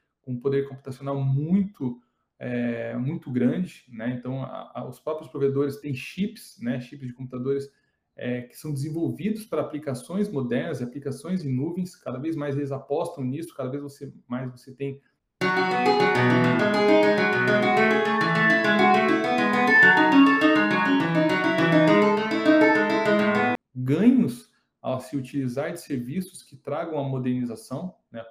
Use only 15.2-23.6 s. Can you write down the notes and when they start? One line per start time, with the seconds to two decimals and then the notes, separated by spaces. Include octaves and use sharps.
15.41 F#3
15.57 F#4
15.71 B3
15.86 G#4
16.00 F#3
16.15 B2
16.30 E3
16.44 A2
16.59 G#3
16.74 G#4
16.88 D#4
17.03 G#3
17.18 F#3
17.33 B2
17.47 G#3
17.62 F#4
17.77 A3
17.91 G#4
18.05 A3
18.21 E3
18.35 A3
18.50 E4
18.64 G#3
18.79 F#4
18.94 A3
19.08 E4
19.24 B3
19.38 G#3
19.53 B3
19.67 A4
19.82 F#3
19.97 D#4
20.12 C#4
20.26 A4
20.41 D#4
20.56 G#3
20.71 F#3
20.85 C#4
21.00 E3
21.15 D#4
21.29 F#3
21.44 E4
21.58 E3
21.72 D#4
21.87 G#3
22.02 A4
22.17 A3
22.31 E4
22.46 D#4
22.61 A4
22.75 G#3
22.90 E4
23.05 G#3
23.19 A2
23.35 B3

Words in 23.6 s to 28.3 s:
ganhos ao se utilizar de serviços que tragam a modernização, né?